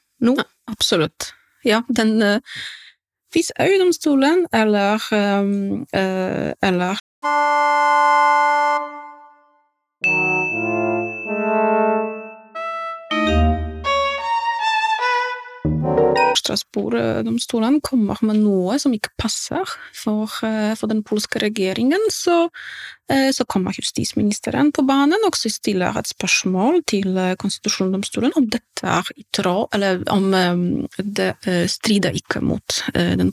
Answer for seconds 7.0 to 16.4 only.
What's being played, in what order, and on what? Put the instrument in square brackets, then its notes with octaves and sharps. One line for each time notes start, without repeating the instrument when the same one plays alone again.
[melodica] D4 C6
[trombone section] D#3 F#3 [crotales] E7
[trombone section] A2 F4
G#3 A3
[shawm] E5
[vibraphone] A3 D#4 E4 [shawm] D#5
[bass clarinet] D#2 [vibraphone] G4 F5
[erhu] C#5
A#5
A5
B4
[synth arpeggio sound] D#2
[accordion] D3 F#3 C4
[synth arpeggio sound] A#4
[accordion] B4 G5 [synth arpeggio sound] A#5 D#7